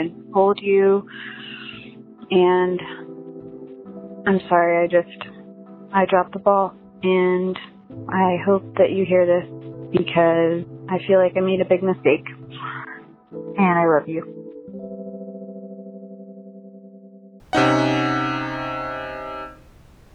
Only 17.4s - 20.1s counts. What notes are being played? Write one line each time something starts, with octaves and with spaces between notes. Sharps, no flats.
C3 C#4 D#4 F#5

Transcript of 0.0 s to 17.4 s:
and hold you. And I'm sorry, I just, I dropped the ball. And I hope that you hear this because I feel like I made a big mistake. And I love you.